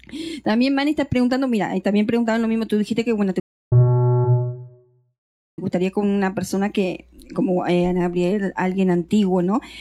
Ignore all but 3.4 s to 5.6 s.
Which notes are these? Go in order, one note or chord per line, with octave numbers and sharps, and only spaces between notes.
B2